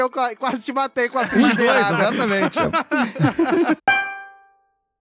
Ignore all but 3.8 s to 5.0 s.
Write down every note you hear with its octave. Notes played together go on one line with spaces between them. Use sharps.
G5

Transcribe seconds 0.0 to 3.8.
eu que quase te matei com a frigideirada. exatamente.